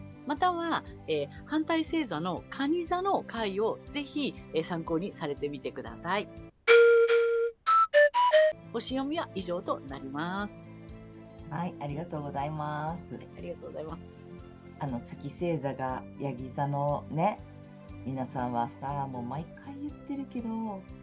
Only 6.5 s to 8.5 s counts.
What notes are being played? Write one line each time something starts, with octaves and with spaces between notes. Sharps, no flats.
A#4
A#4
E6
D5
B5
D#5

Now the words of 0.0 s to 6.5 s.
または、えー、反対星座の蟹座の回をぜひ、えー、参考にされてみてください。